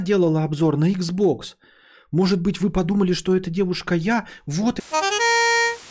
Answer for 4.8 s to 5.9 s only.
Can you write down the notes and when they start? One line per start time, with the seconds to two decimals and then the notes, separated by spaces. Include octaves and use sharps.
4.93 D#4
5.02 G4
5.10 G#4
5.19 A#4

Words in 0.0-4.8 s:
делала обзор на Xbox. Может быть, вы подумали, что это девушка я? Вот